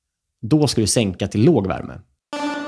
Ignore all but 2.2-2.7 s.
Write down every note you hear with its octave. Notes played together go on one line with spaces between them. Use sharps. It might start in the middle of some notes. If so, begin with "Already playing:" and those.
D4